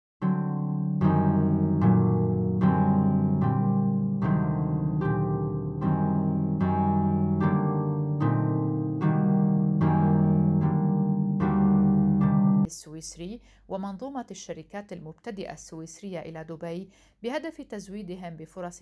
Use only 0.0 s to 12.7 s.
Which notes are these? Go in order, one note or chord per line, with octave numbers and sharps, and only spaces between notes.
D3 F#3 C4
F#2 D#3 G3 C4 D#4
A#2 F#3 A3
F#2 D3 G3 C4
A#2 G3 C4
D2 C3 D#3 F#3 C4
A#2 A3 C4 G4
F#2 D#3 G3 C4
F#2 D#3 G3
D3 F#3 A#3 D4 G4
A#2 A3 C4 D#4
C3 D#3 G3 A#3 F#4
F#2 D#3 G3 A#3
D3 G3 A#3
D#2 D3 G3 D4 F#4
C3 D#3 G3 D4